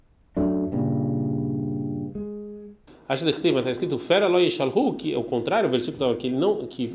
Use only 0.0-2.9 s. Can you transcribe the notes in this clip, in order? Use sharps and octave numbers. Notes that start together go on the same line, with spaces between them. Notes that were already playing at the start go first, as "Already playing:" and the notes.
F#2 F#3 A3 D4
G2 A#2 C#3
G#3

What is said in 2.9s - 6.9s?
Que está escrito fera lo ishalhu, que é o contrário, o versículo que não, que